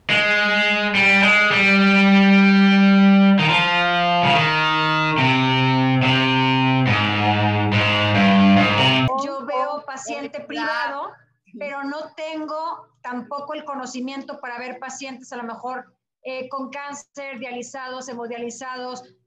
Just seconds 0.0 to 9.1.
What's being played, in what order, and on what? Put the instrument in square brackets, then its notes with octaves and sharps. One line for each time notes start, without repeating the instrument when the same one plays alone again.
[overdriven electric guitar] G#3
G3
G#3
G3
D#3
F3
C#3
D#3
C3
C3
G#2
G#2
G2
G#2
C3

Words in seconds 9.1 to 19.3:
yo veo paciente privado pero no tengo tampoco el conocimiento para ver pacientes a lo mejor eh, con cáncer, dializados, hemodializados,